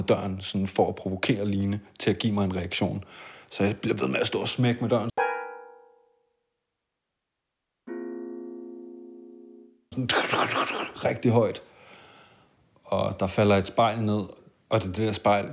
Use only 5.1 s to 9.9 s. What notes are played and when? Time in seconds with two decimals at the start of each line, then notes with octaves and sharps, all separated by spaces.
5.18 A#4 B4 G5 G#5
7.87 A#3 C4 E4 F4 G#4